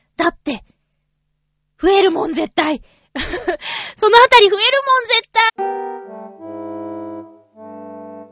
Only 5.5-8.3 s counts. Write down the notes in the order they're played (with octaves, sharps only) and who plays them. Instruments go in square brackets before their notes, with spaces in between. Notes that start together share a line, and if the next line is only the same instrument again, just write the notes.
[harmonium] B3 A#4 [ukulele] G4
[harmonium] G3 A3
G#2 E4
G2 A3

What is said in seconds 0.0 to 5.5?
だって増えるもん絶対そのあたり増えるもん絶